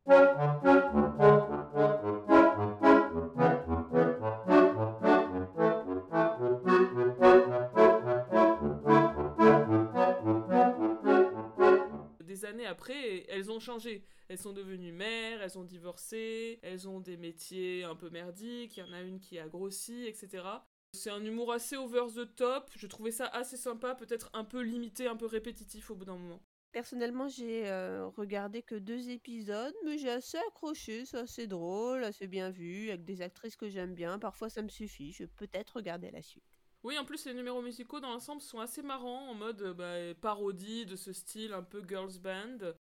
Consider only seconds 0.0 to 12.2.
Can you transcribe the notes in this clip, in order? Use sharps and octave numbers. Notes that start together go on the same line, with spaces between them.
F#3 C#4
D3
F#3 C#4
D2
D3 G#3
D2
D3 G#3
G#2
G#3 C#4 E4
G#2
G#3 C#4 E4
E2
C#3 E3 B3
E2
C#3 E3 B3
A2
F#3 A3 D4 F#4
A2
F#3 A3 D4 F#4
F#2
E3 A3
F#2
E3 A3
B2
F#3 B3 F#4
B2
F#3 B3 F#4
B2
F#3 A3 E4
B2
F#3 A3 E4
D2
D3 A3 E4
D2
D3 A3 E4
A2
F#3 B3
A2
F#3 B3
A2
G#3 C#4 F#4
A2
G#3 C#4 F#4
D2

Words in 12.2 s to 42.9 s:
des années après et elles ont changé. Elles sont devenues mères, elles ont divorcé, elles ont des métiers un peu merdiques, il y en a une qui a grossi, etc. C'est un humour assez over the top, je trouvais ça assez sympa, peut-être un peu limité, un peu répétitif au bout d'un moment. Personnellement, j'ai euh, regardé que deux épisodes, mais j'ai assez accroché, c'est assez drôle, assez bien vu, avec des actrices que j'aime bien. Parfois, ça me suffit, je peux peut-être regarder la suite. Oui, en plus, les numéros musicaux dans l'ensemble sont assez marrants, en mode euh, bah, parodie de ce style un peu girls band.